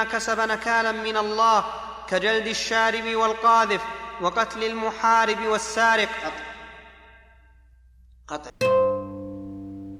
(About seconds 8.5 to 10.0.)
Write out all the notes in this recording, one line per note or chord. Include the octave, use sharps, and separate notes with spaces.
G2 C5